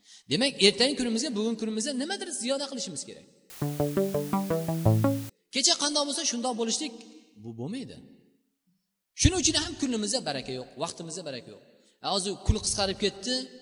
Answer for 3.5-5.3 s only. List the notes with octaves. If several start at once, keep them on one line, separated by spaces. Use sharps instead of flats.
D3
D3
G3
D3
G3
E3
E3
A2
C#4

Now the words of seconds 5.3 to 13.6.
Kecha qandoq bo'lsa shundoq bo'lishlik bu bo'lmaydi. Shuning uchun ham kunimizda baraka yo'q vaqtimizda baraka yo'q. Hozir kun qisqarib ketdi